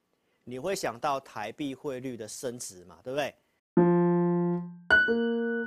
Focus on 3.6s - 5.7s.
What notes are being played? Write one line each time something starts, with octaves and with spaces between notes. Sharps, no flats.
F3
F#6
A#3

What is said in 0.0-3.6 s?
你会想到台币汇率的升值嘛，对不对？